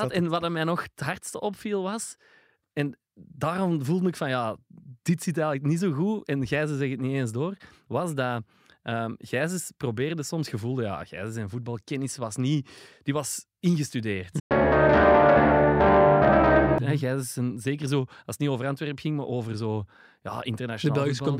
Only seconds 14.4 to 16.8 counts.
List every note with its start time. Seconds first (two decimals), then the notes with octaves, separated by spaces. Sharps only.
14.51 D2 C#4
14.72 D#4
14.89 D4
14.93 D3 G3 A#3 D#4
15.15 D4
15.29 C#4
15.36 D2 D4
15.80 D3 G3 A#3
16.22 C#2 D#4
16.33 E4
16.44 D#4